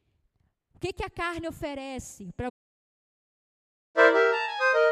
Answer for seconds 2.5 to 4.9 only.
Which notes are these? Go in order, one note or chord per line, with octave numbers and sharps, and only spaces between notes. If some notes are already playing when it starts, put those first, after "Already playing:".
E4 A#4 C5 D5 E5
G4 A#4 E5
A5 A#5
G#5
C5 D#6
A#4 D#5